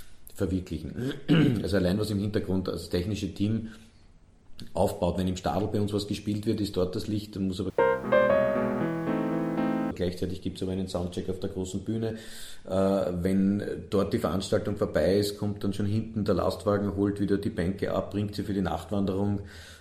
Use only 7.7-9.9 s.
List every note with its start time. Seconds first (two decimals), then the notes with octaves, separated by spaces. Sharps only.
7.78 C2 A#4 C5
8.04 B2 G#3
8.12 C5 D5
8.30 C2 C#5 D#5
8.55 B2 G#3
8.81 E3
9.07 A3 C4 D#4
9.32 E3
9.57 A3 C4 D#4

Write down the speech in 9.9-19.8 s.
gleichzeitig gibt es aber einen Soundcheck auf der großen Bühne. Äh, wenn dort die Veranstaltung vorbei ist, kommt dann schon hinten der Lastwagen, holt wieder die Bänke ab, bringt sie für die Nachtwanderung